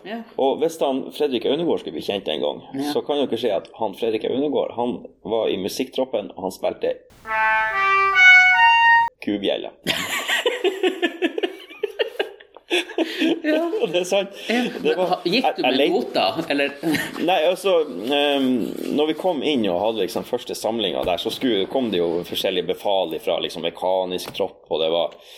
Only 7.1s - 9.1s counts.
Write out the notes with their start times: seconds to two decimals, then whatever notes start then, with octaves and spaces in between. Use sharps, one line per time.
7.26 A3
7.71 G4
8.14 F#5
8.54 A#5